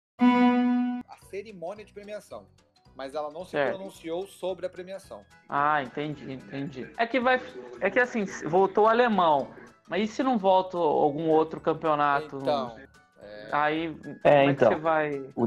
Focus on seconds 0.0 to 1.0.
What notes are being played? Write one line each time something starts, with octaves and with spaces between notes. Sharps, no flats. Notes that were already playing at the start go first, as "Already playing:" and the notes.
B3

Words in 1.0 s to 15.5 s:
a cerimônia de premiação, mas ela não se Certo. pronunciou sobre a premiação. Ah, entendi, entendi. É que vai. É que assim, voltou o alemão. Mas e se não volta algum outro campeonato? Então, Aí. É, como é que então. você vai. O